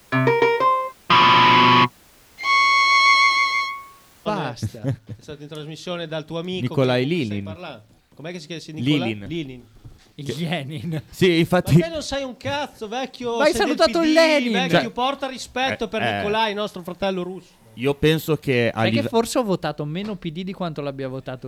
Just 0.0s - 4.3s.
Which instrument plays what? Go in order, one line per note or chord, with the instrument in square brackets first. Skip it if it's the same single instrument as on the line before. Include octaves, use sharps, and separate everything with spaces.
[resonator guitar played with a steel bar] C3
A#4
A#4
C5
[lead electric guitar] B2 F3
[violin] C#6 C7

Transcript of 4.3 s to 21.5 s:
Ma basta. È stato in trasmissione dal tuo amico. Cui Lilin. Com'è che si chiama? Nikolai? Lilin. Lilin. Il Lenin. Sì, infatti... Ma te non sai un cazzo, vecchio. Ma hai sei salutato PD, il Lenin. Vecchio, Cioè- porta rispetto Eh, per eh. Nikolai, nostro fratello russo. Io penso che Sai che live- forse ho votato meno PD di quanto l'abbia votato